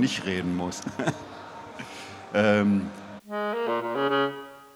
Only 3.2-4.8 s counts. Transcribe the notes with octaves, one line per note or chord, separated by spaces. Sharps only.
G#3
A#3
A#2
A#2
C#3
C#3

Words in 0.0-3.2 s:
nicht reden muss. ähm,